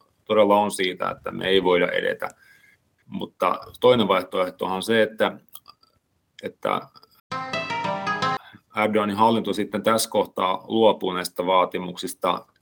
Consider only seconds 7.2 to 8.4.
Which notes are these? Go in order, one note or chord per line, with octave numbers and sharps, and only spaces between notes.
C4
E5
A#4
G3
G#4
C4